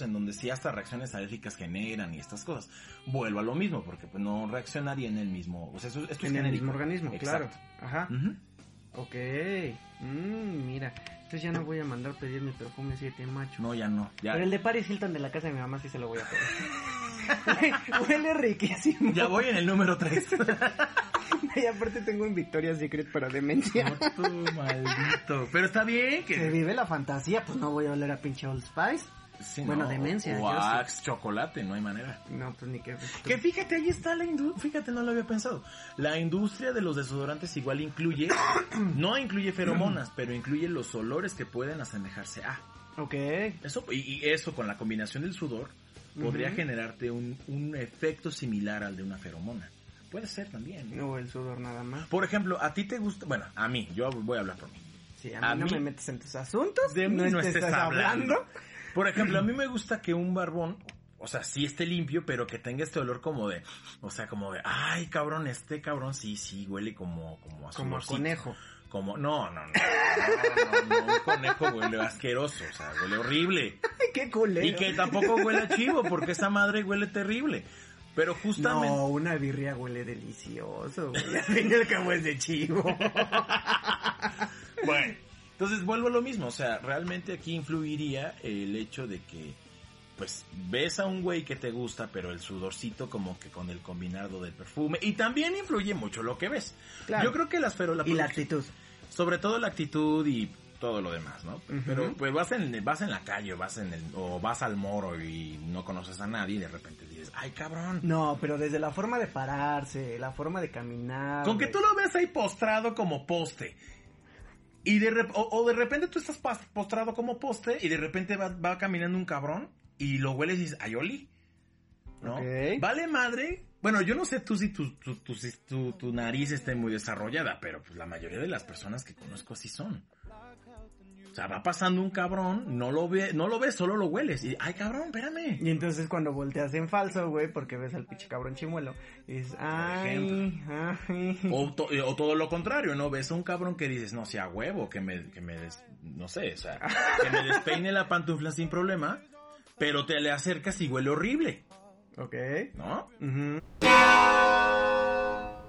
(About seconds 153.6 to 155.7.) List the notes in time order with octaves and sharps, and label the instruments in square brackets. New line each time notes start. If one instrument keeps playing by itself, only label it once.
[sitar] G#2 B3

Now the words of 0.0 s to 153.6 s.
en donde sí hasta reacciones alérgicas generan y estas cosas. Vuelvo a lo mismo, porque pues no reaccionaría en el mismo, o sea, esto es En el mismo organismo, Exacto. claro. Ajá. Ujú. Ok. Mm, mira. Entonces ya no voy a mandar pedir mi perfume 7 macho. No, ya no, ya. Pero el de Paris Hilton de la casa de mi mamá sí se lo voy a pedir. Huele riquísimo. Ya voy en el número 3. Y aparte tengo un Victoria's Secret para demencia. maldito. Pero está bien Se que... vive la fantasía, pues no voy a oler a pinche Old Spice. Sí, Bueno, no, demencia, Axe chocolate, no hay manera. No, pues ni que... Que fíjate, ahí está la industria, fíjate, no lo había pensado. La industria de los desodorantes igual incluye, no incluye feromonas, pero incluye los olores que pueden asemejarse a. Ok. Eso, y, y eso con la combinación del sudor, podría generarte un, un efecto similar al de una feromona. Puede ser también. ¿no? No, el sudor nada más. Por ejemplo, a ti te gusta, bueno, a mí, yo voy a hablar por mí. Sí, a mí A no mí- me metes en tus asuntos. De mí no, estés estés hablando. Por ejemplo, a mí me gusta que un barbón, o sea, sí esté limpio, pero que tenga este olor como de, o sea, como de, ay, cabrón, este cabrón sí, sí, huele como, como a Como conejo. Como, no, no, no, no, no, no, un conejo huele asqueroso, o sea, huele horrible. Ay, qué culero. Y que tampoco huele a chivo, porque esa madre huele terrible. Pero justamente... No, una birria huele delicioso, güey. Al fin y al cabo es de chivo. Bueno, entonces vuelvo a lo mismo, o sea, realmente aquí influiría el hecho de que, pues, ves a un güey que te gusta, pero el sudorcito como que con el combinado del perfume, y también influye mucho lo que ves. Claro. Yo creo que las ferolas, y la actitud. sobre todo la actitud y todo lo demás, ¿no? Pero pues vas en, vas en la calle, vas en el, o vas al moro y no conoces a nadie y de repente dices, ay cabrón. No, pero desde la forma de pararse, la forma de caminar. Con que tú lo ves ahí postrado como poste. Y de rep- o, o de repente tú estás postrado como poste y de repente va, va caminando un cabrón y lo hueles y dices, ayoli. ¿No? Vale madre. Bueno, yo no sé tú si tu, tu, tu, si tu- tu nariz esté muy desarrollada, pero pues la mayoría de las personas que conozco así son. O sea, va pasando un cabrón, no lo ve, no lo ves, solo lo hueles. Y, ay cabrón, espérame. Y entonces cuando volteas en falso, güey, porque ves al pinche cabrón chimuelo, dices, ay, ay. O, to- o todo lo contrario, ¿no? Ves a un cabrón que dices, no sea huevo, que me, que me des- no sé, o sea, que me despeine la pantufla sin problema, pero te le acercas y huele horrible, Ok. ¿no?